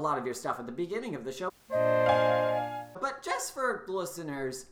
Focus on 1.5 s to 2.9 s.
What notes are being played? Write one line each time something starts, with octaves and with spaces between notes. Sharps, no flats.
A#2 D4 C5 D#5
F5 G#5